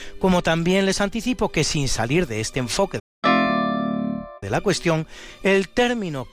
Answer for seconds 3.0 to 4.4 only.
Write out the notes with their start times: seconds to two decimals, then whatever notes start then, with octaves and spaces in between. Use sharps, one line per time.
3.24 F1 F4 D5 E5
3.47 D1